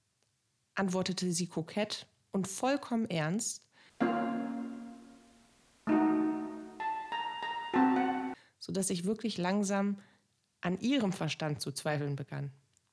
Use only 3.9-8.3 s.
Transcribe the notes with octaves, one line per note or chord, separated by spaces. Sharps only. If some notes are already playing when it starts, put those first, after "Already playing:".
A#3 C#4 F4 F5
A3 D#4 F#4
A5
A#5
A#5
C4 F#4 A5
F#5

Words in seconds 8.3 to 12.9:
sodass ich wirklich langsam an ihrem Verstand zu zweifeln begann.